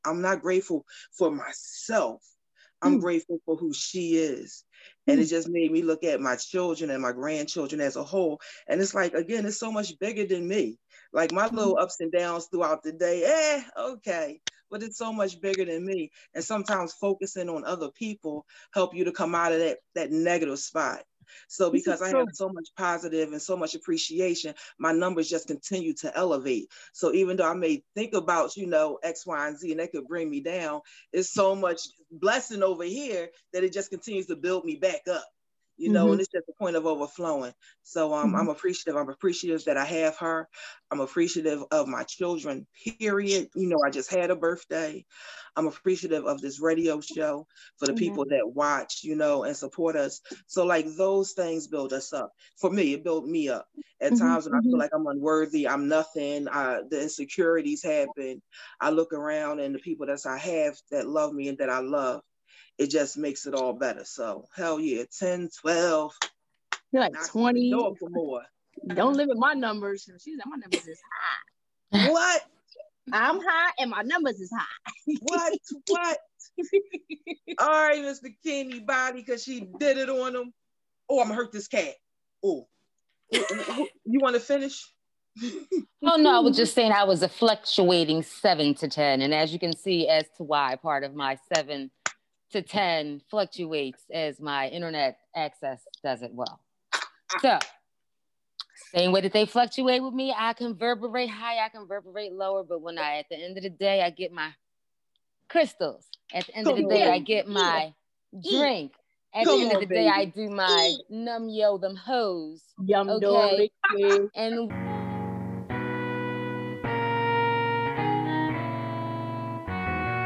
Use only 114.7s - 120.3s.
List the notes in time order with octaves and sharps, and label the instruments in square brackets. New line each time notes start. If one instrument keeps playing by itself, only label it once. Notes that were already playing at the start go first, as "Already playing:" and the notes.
Already playing: [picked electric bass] F#2 A#2
[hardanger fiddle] G#4
[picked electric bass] G#2 B2 [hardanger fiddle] B4
[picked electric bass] A#2 C#3 [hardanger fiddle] A#4
[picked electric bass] C#3
[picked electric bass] B2 D#3 [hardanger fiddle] G#4
[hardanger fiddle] D#4
[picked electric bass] B2
[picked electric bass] A#2 C#3 [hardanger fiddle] E4
[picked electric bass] F#2 [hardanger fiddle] F#4
[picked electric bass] E2 G#2
A#2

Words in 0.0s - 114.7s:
I'm not grateful for myself. I'm Mm. grateful for who she is. And it just made me look at my children and my grandchildren as a whole. And it's like, again, it's so much bigger than me. Like my little ups and downs throughout the day, eh, okay. but it's so much bigger than me. And sometimes focusing on other people help you to come out of that that negative spot. So because I have so much positive and so much appreciation, my numbers just continue to elevate. So even though I may think about, you know, X, Y, and Z, and that could bring me down, it's so much blessing over here that it just continues to build me back up you know, mm-hmm. and it's just a point of overflowing. So um, mm-hmm. I'm appreciative. I'm appreciative that I have her. I'm appreciative of my children, period. You know, I just had a birthday. I'm appreciative of this radio show for the mm-hmm. people that watch, you know, and support us. So like those things build us up. For me, it built me up. At mm-hmm. times when I feel mm-hmm. like I'm unworthy, I'm nothing, uh, the insecurities happen. I look around and the people that I have that love me and that I love, it just makes it all better. So hell yeah, 10, 12. You're like 20. For more. Don't limit my numbers. She's like, my numbers is high. What? I'm high and my numbers is high. what? What? all right, Mr. Kenny Body, because she did it on him. Oh, I'm gonna hurt this cat. Oh. you want to finish? oh no, I was just saying I was a fluctuating seven to ten, and as you can see, as to why part of my seven to 10 fluctuates as my internet access does it well. So, same way that they fluctuate with me, I can reverberate high, I can reverberate lower, but when I, at the end of the day, I get my crystals. At the end of the day, I get my drink. At Come the end on, of the day, I do my num yo them hoes. Yum okay? and